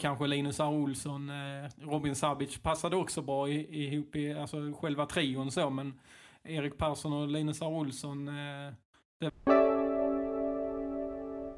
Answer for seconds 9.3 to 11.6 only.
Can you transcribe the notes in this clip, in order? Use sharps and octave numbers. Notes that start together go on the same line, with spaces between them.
C#4 G4 A4 D5 E5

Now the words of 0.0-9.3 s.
kanske Linus R. Olsson, Robin Sabic passade också bra ihop i alltså själva trion så, men Erik Persson och Linus R. Olsson, det,